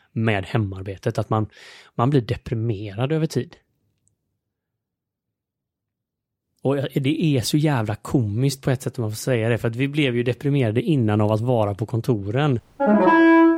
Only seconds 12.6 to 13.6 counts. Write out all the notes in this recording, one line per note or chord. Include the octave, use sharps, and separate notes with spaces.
C#4
G#3
E4
F#3
E4